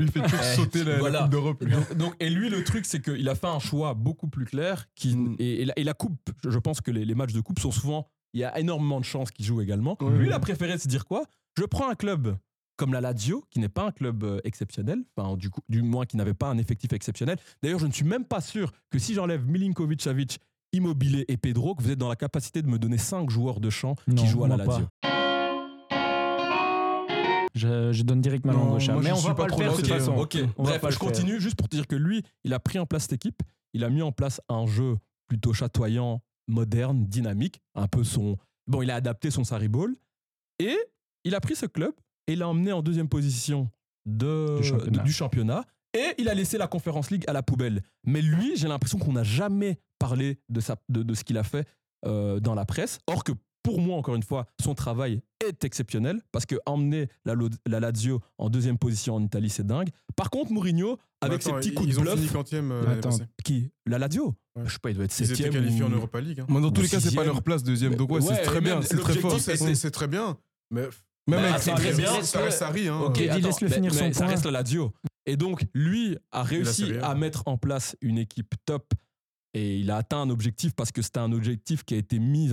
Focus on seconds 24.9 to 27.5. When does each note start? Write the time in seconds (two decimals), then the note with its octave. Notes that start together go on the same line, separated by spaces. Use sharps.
25.04 C#4 F4
25.91 C#4 F4
26.39 F4
26.50 D#4 F#4
27.09 F4 G#4
27.24 F#4 A#4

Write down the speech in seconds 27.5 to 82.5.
Je, je donne direct ma Non, langue au chat. moi, Mais je on suis va pas pas le trop faire de dans toute cette- façon. Ok, On va bref, je faire. continue juste pour te dire que lui, il a pris en place cette équipe. Il a mis en place un jeu plutôt chatoyant, moderne, dynamique, un peu son. Bon, il a adapté son Sarri Ball et il a pris ce club et l'a emmené en deuxième position de, Du championnat. de- du championnat et il a laissé la Conference League à la poubelle. Mais lui, j'ai l'impression qu'on n'a jamais parlé de, sa, de, de ce qu'il a fait euh, dans la presse. Or que pour moi, encore une fois, son travail est exceptionnel parce que emmener la, Lazio en deuxième position en Italie, c'est dingue. Par contre, Mourinho, avec Attends, ses petits coups ils de ont bluff, fini quantième euh, qui? La Lazio? Ouais. Je sais pas, il doit être Ils étaient septième. qualifiés ou- en Europa League. hein. Moi, dans tous les cas, c'est pas leur place deuxième. Donc, ouais, Ouais, c'est très bien. C'est très fort. C'est très bien, mais Même Bah, avec très reste- bien. ça reste Sarri. Hein. Ok, attends, laisse-le mais- finir mais son ça point. reste la Lazio. Et donc, lui a réussi à mettre en place une équipe top et il a atteint un objectif parce que c'était un objectif qui a été mis